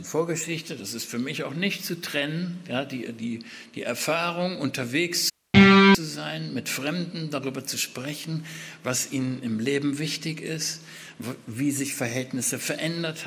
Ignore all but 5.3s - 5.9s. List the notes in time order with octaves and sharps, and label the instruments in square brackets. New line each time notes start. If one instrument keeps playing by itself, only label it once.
[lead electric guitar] G3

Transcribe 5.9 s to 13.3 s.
zu sein, mit Fremden darüber zu sprechen, was ihnen im Leben wichtig ist, wie sich Verhältnisse verändert